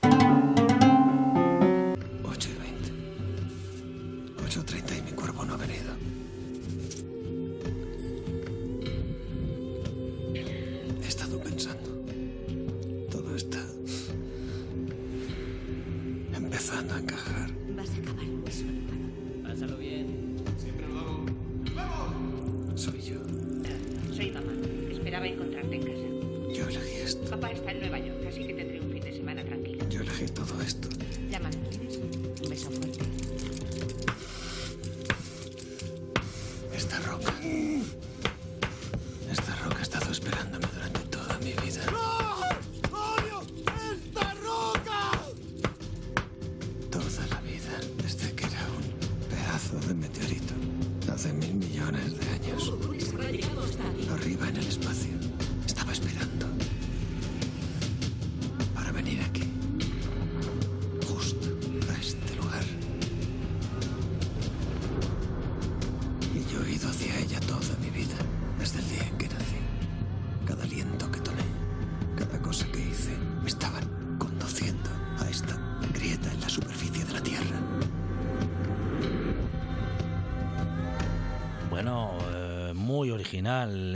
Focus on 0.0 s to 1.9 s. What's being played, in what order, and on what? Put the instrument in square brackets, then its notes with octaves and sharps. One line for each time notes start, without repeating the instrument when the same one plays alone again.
[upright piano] D3 [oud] B3
[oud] C4
B3
[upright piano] C#3
[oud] A#3
B3
[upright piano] C#3 [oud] C4
[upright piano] C#3
F3
F#3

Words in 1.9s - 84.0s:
Ocho y veinte. Ocho treinta y mi cuervo no ha venido. He estado pensando. Todo está empezando a encajar. Vas a acabar suelo, varón. Pásalo bien. Siempre lo hago. Soy yo. Soy mamá. Esperaba encontrarte en casa. Yo elegí esto. Papá está en Nueva York, todo esto. Llámame, ¿quieres? Un beso fuerte. Esta roca. Esta roca ha estado esperándome durante toda mi vida. ¡Odio esta roca! Toda la vida, desde que era un pedazo de meteorito. Hace mil millones de años. Arriba en el espacio. Original